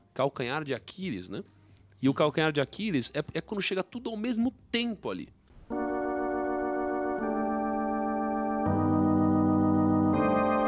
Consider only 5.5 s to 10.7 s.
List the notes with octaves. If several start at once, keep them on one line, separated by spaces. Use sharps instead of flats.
A#3 D4 F#4
A3 D4 G4
G2 D#3 G3 B3 D#4
A3 D4 G4 C5 D#5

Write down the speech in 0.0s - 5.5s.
calcanhar de Aquiles, né? E o calcanhar de Aquiles é, é quando chega tudo ao mesmo tempo ali.